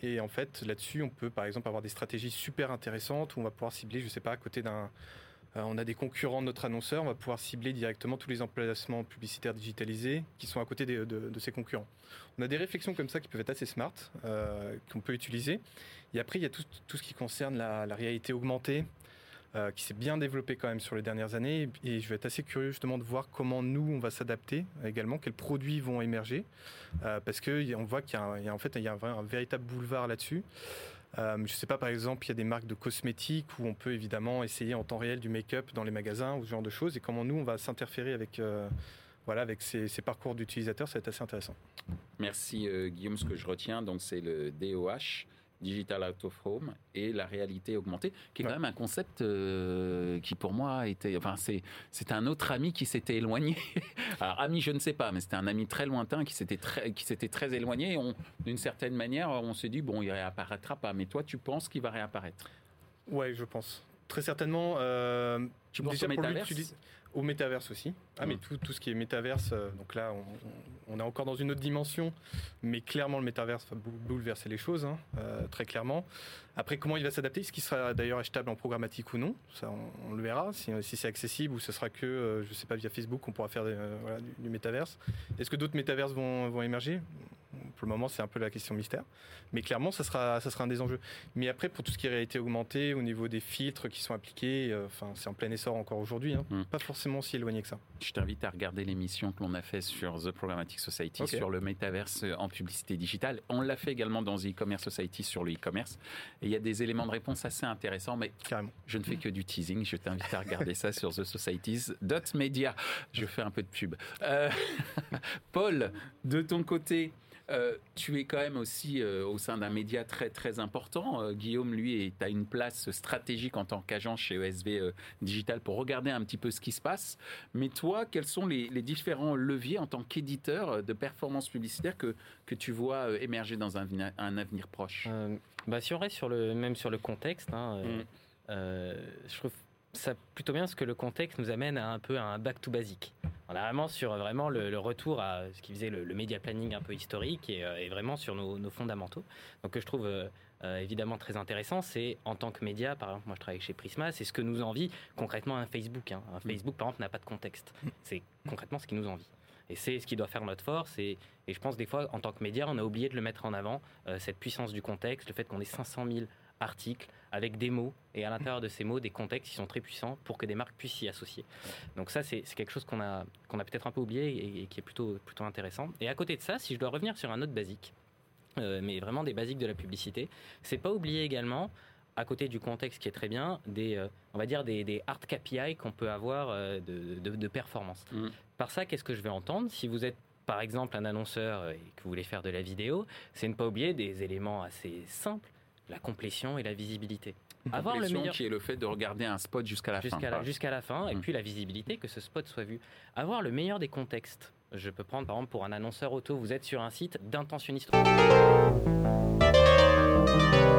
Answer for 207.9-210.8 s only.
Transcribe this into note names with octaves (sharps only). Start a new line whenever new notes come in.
B1 G4 A4
G4 A4
B1
G#4 A#4
B2 A#4 C5
B2
A1
E3
A2
A1
D#2 D5 E5
C5 D5
D#2
C#5 D#5
D#3 C5 D5
D#3
C2
D#5
D#3
D5
C3 B4 C#5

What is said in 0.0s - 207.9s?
Et en fait, là-dessus, on peut par exemple avoir des stratégies super intéressantes où on va pouvoir cibler, je ne sais pas, à côté d'un on a des concurrents de notre annonceur, on va pouvoir cibler directement tous les emplacements publicitaires digitalisés qui sont à côté de, de, ces concurrents. On a des réflexions comme ça qui peuvent être assez smart, euh, qu'on peut utiliser. Et après, il y a tout, ce qui concerne la, réalité augmentée, euh, qui s'est bien développé quand même sur les dernières années. Et je vais être assez curieux justement de voir comment nous, on va s'adapter également, quels produits vont émerger. parce qu'on voit qu'il y, a, en fait, il y a un véritable boulevard là-dessus. Euh, je ne sais pas, par exemple, il y a des marques de cosmétiques où on peut évidemment essayer en temps réel du make-up dans les magasins ou ce genre de choses. Et comment nous, on va s'interférer avec, euh, voilà, avec ces, parcours d'utilisateurs, ça va être assez intéressant. Merci euh, Guillaume. Ce que je retiens, donc c'est le DOH. Digital Out of Home et la réalité augmentée, qui est quand même un concept euh, qui pour moi était, enfin c'est c'est un autre ami qui s'était éloigné. Alors ami, je ne sais pas, mais c'était un ami très lointain qui s'était très qui s'était très éloigné. Et d'une certaine manière, on s'est dit bon, il réapparaîtra pas. Mais toi, tu penses qu'il va réapparaître? Ouais, je pense. Très certainement. Euh, tu penses au métaverse? Au métaverse aussi. Ah, mais tout, tout ce qui est métaverse, euh, donc là, on, est encore dans une autre dimension, mais clairement, le métaverse va bouleverser les choses, hein, euh, très clairement. Après, comment il va s'adapter? Est-ce qu'il sera d'ailleurs achetable en programmatique ou non? Ça, on, le verra. Si, si c'est accessible ou ce sera que, je ne sais pas, via Facebook, on pourra faire voilà, du, du, métaverse. Est-ce que d'autres métaverses vont, vont émerger? Pour le moment, c'est un peu la question mystère. Mais clairement, ça sera, ça sera un des enjeux. Mais après, pour tout ce qui est réalité augmentée, au niveau des filtres qui sont appliqués, enfin, c'est en plein essor encore aujourd'hui, hein. mm. pas forcément si éloigné que ça. Je t'invite à regarder l'émission que l'on a fait sur The Programmatic Society, sur le métaverse en publicité digitale. On l'a fait également dans The E-Commerce Society sur le e-commerce. Et il y a des éléments de réponse assez intéressants, mais Carrément. je ne fais que du teasing. Je t'invite à regarder ça sur The Societies. Media. Je fais un peu de pub. Euh, Paul, de ton côté, euh, tu es quand même aussi euh, au sein d'un média très très important. Euh, Guillaume, lui, a une place stratégique en tant qu'agent chez ESV Digital pour regarder un petit peu ce qui se passe. Mais toi, quels sont les, différents leviers en tant qu'éditeur de performance publicitaire que, que tu vois émerger dans un, un avenir proche? Bah, Si on reste sur le, même sur le contexte, hein, mm. je trouve ça plutôt bien parce que le contexte nous amène à un peu à un back to basic. On est vraiment sur vraiment le, retour à ce qui faisait le, le média planning un peu historique et, vraiment sur nos, fondamentaux. Donc que je trouve évidemment très intéressant, c'est en tant que média, par exemple moi je travaille chez Prisma, c'est ce que nous envie concrètement un Facebook. Hein. Un. Facebook par exemple n'a pas de contexte. C'est concrètement ce qui nous envie. Et c'est ce qui doit faire notre force. Et, je pense des fois, en tant que média, on a oublié de le mettre en avant, euh, cette puissance du contexte, le fait qu'on ait 500 000 articles avec des mots et à l'intérieur de ces mots des contextes qui sont très puissants pour que des marques puissent s'y associer. Donc ça c'est quelque chose qu'on a, qu'on a peut-être un peu oublié et, qui est plutôt, plutôt intéressant. Et à côté de ça, si je dois revenir sur un autre basique, euh, mais vraiment des basiques de la publicité, c'est pas oublier également à côté du contexte qui est très bien, des, euh, on va dire des, des hard KPI qu'on peut avoir euh, de, de, performance. Mm. Par ça, qu'est-ce que je vais entendre? Si vous êtes par exemple un annonceur et que vous voulez faire de la vidéo, c'est ne pas oublier des éléments assez simples, la complétion et la visibilité. Avoir le meilleur... qui est le fait de regarder un spot jusqu'à la fin. Jusqu'à la fin, et mm. puis la visibilité, que ce spot soit vu. Avoir le meilleur des contextes. Je peux prendre par exemple pour un annonceur auto, vous êtes sur un site d'intentionniste